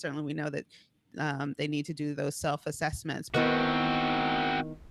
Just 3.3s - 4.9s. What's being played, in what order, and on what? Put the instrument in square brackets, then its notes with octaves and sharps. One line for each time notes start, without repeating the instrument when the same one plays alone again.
[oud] D#3 B3 E4 [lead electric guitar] C4 F#4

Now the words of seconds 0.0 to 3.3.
Certainly, we know that um, they need to do those self assessments.